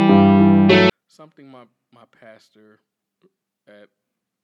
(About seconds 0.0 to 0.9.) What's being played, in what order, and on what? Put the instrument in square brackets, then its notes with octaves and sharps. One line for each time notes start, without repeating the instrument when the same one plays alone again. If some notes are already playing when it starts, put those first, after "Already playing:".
Already playing: [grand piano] E3 [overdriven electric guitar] G3
[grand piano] G2
E3
[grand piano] F#3 [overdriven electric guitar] A3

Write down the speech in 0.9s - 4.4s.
something my my pastor at